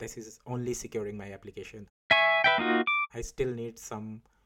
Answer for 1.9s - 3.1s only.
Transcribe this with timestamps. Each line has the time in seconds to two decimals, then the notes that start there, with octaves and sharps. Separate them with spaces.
2.11 E5 G#5 C#6
2.44 B4 E5 G5
2.58 A#3 D#4 F4 F#4
2.87 D6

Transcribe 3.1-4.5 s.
I still need some